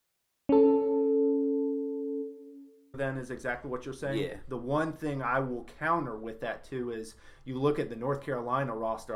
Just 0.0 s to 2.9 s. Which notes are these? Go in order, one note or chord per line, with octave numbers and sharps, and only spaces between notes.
C#4 A4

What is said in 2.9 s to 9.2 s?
Then is exactly what you're saying. Yeah. The one thing I will counter with that too is you look at the North Carolina roster.